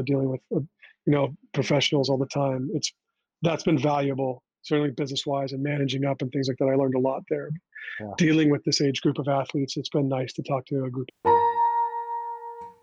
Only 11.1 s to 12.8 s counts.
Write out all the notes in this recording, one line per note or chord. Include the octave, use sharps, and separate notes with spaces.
A#4 A5 A#5